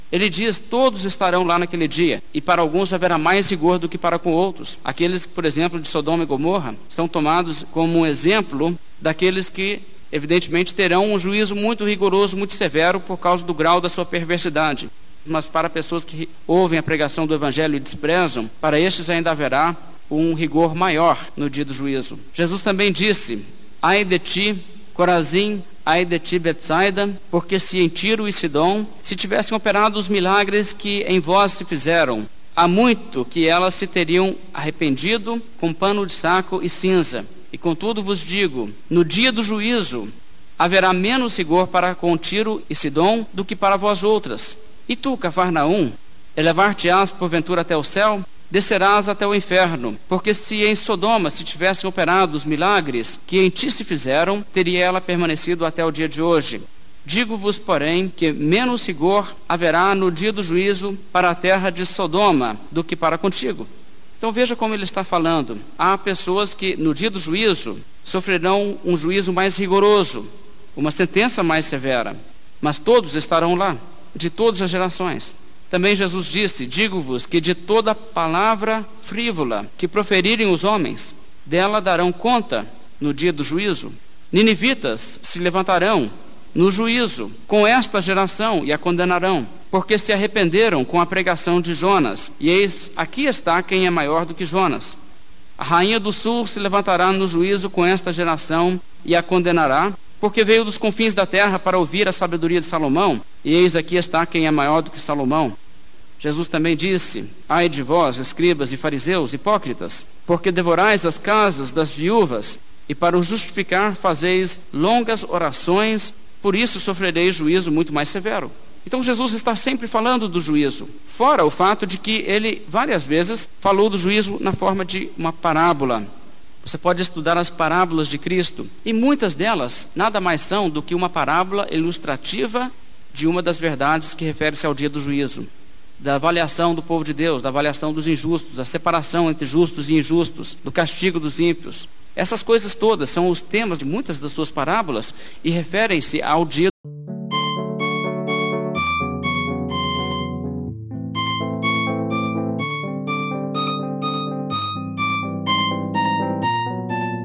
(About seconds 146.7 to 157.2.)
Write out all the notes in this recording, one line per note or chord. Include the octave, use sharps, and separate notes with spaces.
D3
F#3 A3
D3 C6
F#3 A3
D3 C#6
F#3 A3
D3 C#6
F#3 A3
E2 D6
C#3 F#3 B3
E2 C#6
C#3 F#3 B3
E2 C6
C#3 F#3 B3
E2
C#3 F#3 B3
A2
E3 A3 C4
A2 C6
E3 A3 C4
A2 C#6
E3 A3 C4
A2 D6
E3 A3 C4
D3 C#6
G3 C4
D3 D6
G3 C4
D3 D#6
G3 C4
D3 D#6
G3 C4
G#2 D#6
E3 G3 C4
G#2 D6
E3 G3 C4
G#2 C6
E3 G3 C4
G#2 A#5
E3 G3 C4
A#2 A#5
F#3 B3
A#2 A5